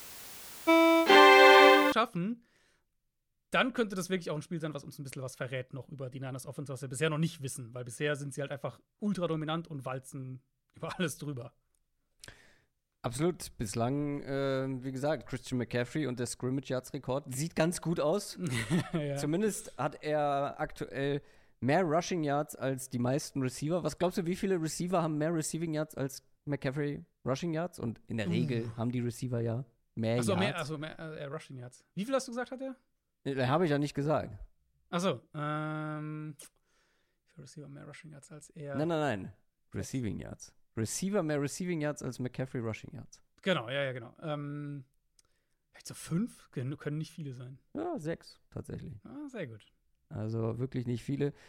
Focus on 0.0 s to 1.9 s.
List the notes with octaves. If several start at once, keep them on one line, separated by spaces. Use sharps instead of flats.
E4
D4 G4 C5